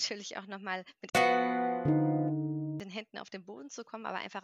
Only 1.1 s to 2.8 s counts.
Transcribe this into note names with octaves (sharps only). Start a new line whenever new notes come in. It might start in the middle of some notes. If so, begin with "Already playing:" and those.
F3 B3 F#4 F#5
D3 D#4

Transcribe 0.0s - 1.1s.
natürlich auch nochmal mit